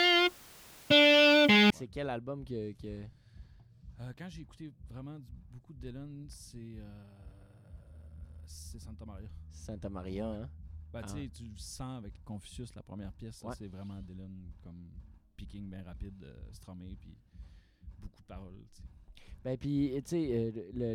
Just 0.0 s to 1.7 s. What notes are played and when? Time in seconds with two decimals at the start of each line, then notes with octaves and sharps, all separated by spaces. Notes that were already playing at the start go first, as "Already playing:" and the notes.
Already playing: F4
0.91 D4
1.49 G#3